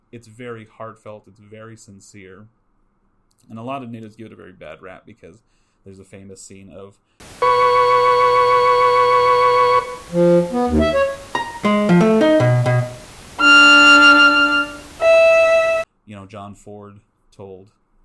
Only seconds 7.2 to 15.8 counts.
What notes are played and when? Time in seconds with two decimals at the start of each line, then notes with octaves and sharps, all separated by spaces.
7.42 B4 C#6
10.12 F3
10.52 B3
10.68 D#2
10.80 E5
10.94 C#5
11.35 A#5
11.65 G#3
11.89 F3
12.01 A3
12.21 D#4
12.40 B2
12.66 B2
13.41 D4 F6
15.02 E5